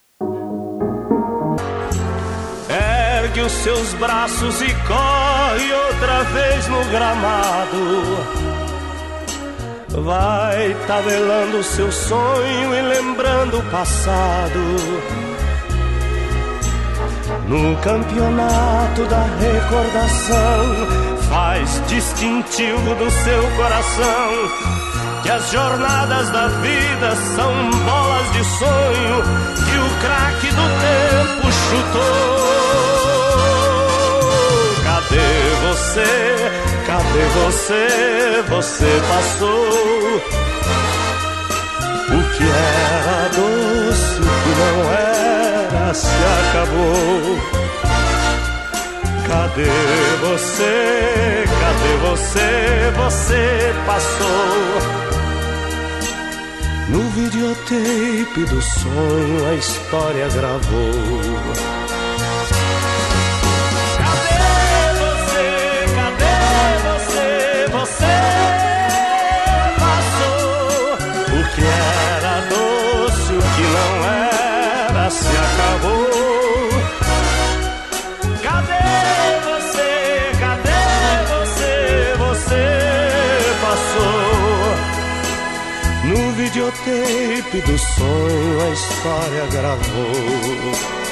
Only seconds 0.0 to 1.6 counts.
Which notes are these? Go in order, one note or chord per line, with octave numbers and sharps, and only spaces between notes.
G#2 F#4
G#2
A#1 G#4
A#3
D#3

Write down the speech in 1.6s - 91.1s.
Ergue os seus braços e corre outra vez no gramado. Vai tabelando seu sonho e lembrando o passado. No campeonato da recordação, faz distintivo do seu coração. Que as jornadas da vida são bolas de sonho que o craque do tempo chutou. Você? Cadê você? Você passou. O que era doce, o que não era, se acabou. Cadê você? Cadê você? Você passou. No videotape do sonho a história gravou. Videotape do sonho a história gravou.